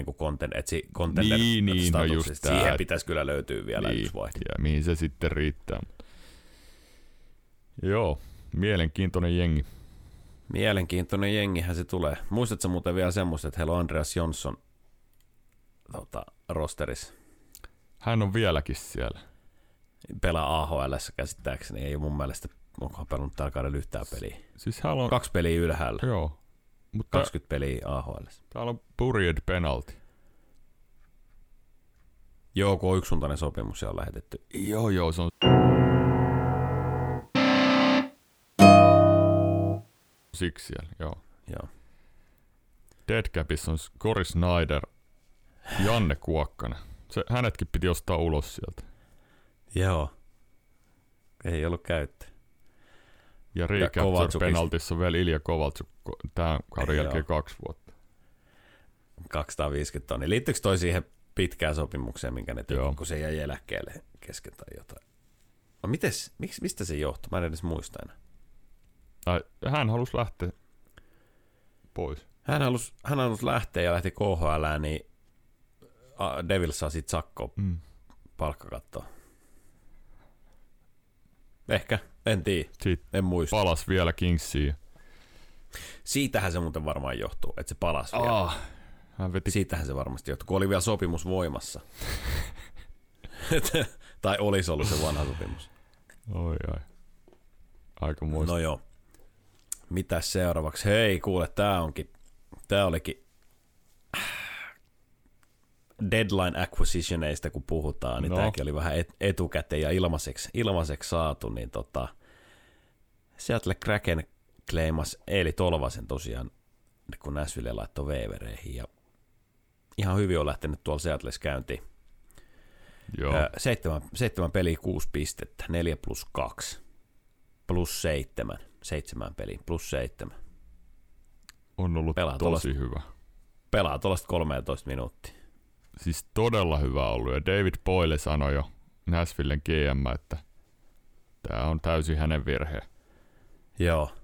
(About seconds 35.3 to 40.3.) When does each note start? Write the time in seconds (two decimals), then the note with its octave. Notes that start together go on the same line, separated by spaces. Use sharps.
35.42 F1 B1 C3 D#3 F#3 F7
37.35 C4 D4
38.59 G2 E3 D#5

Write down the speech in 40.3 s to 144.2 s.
siksi siellä, joo. Joo. Deadcapissa on Cory Snyder, Janne Kuokkanen. Se, hänetkin piti ostaa ulos sieltä. Joo. Ei ollut käyttö. Ja recapture penaltissa on vielä Ilja Kovaltsuk tämän kauden jälkeen kaksi vuotta. 250 tonnia. Liittyykö toi siihen pitkään sopimukseen, minkä ne teki, Joo. kun se jäi eläkkeelle kesken tai jotain? No mites, miksi, mistä se johtui? Mä en edes muista enää. Tai hän halusi lähteä pois. Hän halusi, hän halusi lähteä ja lähti KHL, niin a, Devils saa siitä sakkoa Mm. palkkakattoa. Ehkä, en tiedä, Sitten en muista. palas vielä Kingsiin. Siitähän se muuten varmaan johtuu, että se palasi vielä. Hän veti Siitähän se varmasti johtuu, kun oli vielä sopimus voimassa. tai olisi ollut se vanha sopimus. Oi ai. Aika muista. No joo. Mitäs seuraavaksi? Hei, kuule, tää onkin, tää olikin deadline acquisitioneista, kun puhutaan, niin No. tääkin oli vähän et, etukäteen ja ilmaiseksi, ilmaiseksi saatu, niin tota, Seattle Kraken kleimas Eeli Tolvasen tosiaan, kun Nashville laittoi Weavereihin ja ihan hyvin on lähtenyt tuolla Seattleissa käyntiin. Joo. Ö, Seitsemän, seitsemän peliä, kuusi pistettä, neljä plus kaksi, plus seitsemän, seitsemän peliä, plus seitsemän. on ollut pelaa tosi hyvä. Pelaa tuollaista 13 minuuttia. Siis todella hyvä ollut. Ja David Boyle sanoi jo Nashvillen GM, että tämä on täysin hänen virhe. Joo,